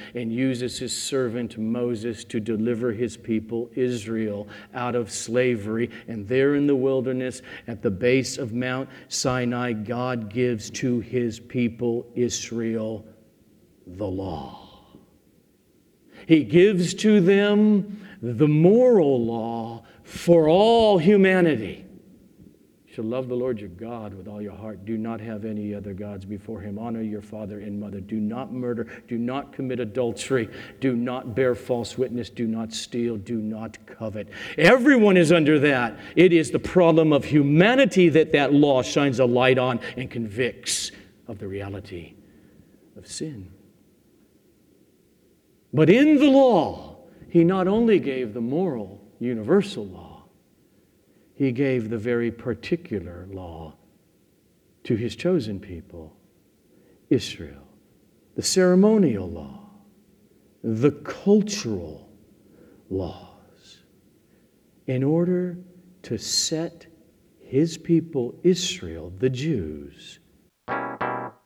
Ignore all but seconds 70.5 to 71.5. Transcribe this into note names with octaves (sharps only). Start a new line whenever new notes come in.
B2 G3 A#3 C#4 E4
B2 G3 A#3 C#4 E4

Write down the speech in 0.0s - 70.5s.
and uses his servant Moses to deliver his people, Israel, out of slavery. And there in the wilderness, at the base of Mount Sinai, God gives to his people, Israel, the law. He gives to them the moral law for all humanity. You shall love the Lord your God with all your heart. Do not have any other gods before him. Honor your father and mother. Do not murder. Do not commit adultery. Do not bear false witness. Do not steal. Do not covet. Everyone is under that. It is the problem of humanity that that law shines a light on and convicts of the reality of sin. But in the law, he not only gave the moral, universal law, he gave the very particular law to his chosen people, Israel, the ceremonial law, the cultural laws, in order to set his people, Israel, the Jews,